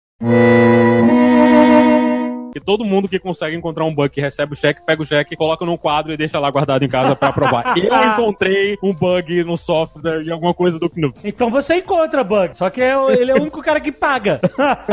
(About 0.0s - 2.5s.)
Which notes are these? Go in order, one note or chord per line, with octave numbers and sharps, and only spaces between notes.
A#2 B4
B3 D#4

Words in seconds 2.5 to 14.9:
E todo mundo que consegue encontrar um bug que recebe o cheque, pega o cheque, coloca num quadro e deixa lá guardado em casa pra provar. Eu encontrei um bug no software e alguma coisa do Knuth. Então você encontra bug, só que é ele é o único cara que paga.